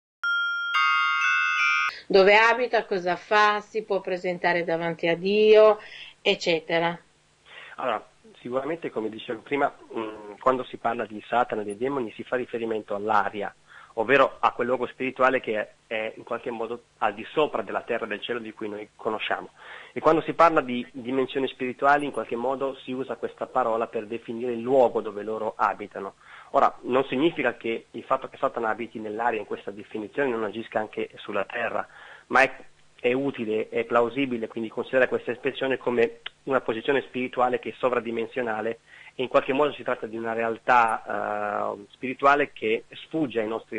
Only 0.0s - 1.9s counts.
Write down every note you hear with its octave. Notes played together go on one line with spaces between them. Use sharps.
F6
C#6 D#6 G6 C7 C#7 F7
F6 F#6 C#7 E7
F6 D7 D#7 F#7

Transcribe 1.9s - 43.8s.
dove abita, cosa fa, si può presentare davanti a Dio, eccetera. Allora, sicuramente come dicevo prima, mh, quando si parla di Satana e dei demoni si fa riferimento all'aria, ovvero a quel luogo spirituale che è in qualche modo al di sopra della terra e del cielo di cui noi conosciamo. E quando si parla di dimensioni spirituali in qualche modo si usa questa parola per definire il luogo dove loro abitano. Ora, non significa che il fatto che Satana abiti nell'aria in questa definizione non agisca anche sulla terra, ma è, è utile, è plausibile quindi considerare questa espressione come una posizione spirituale che è sovradimensionale e in qualche modo si tratta di una realtà uh, spirituale che sfugge ai nostri